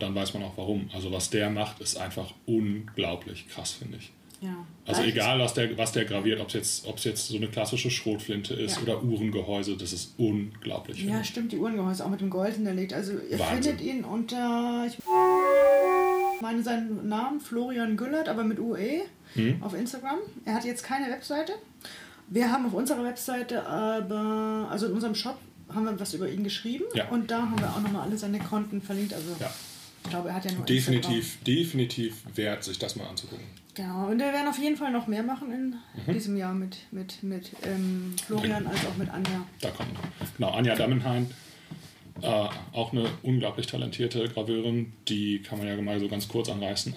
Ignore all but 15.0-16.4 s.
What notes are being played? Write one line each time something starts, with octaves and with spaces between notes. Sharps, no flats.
F#4 A5
D4 A5
C#6
C#5
D6
D4 G5
F#4